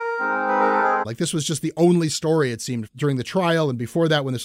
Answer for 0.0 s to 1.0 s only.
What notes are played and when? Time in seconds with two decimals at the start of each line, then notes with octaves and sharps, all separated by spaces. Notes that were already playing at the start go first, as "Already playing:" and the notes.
Already playing: A#4
0.19 G#3 C4 D#4
0.48 B4
0.60 A#4
0.72 A4
0.83 G#4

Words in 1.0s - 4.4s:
like this was just the only story it seemed during the trial and before that when this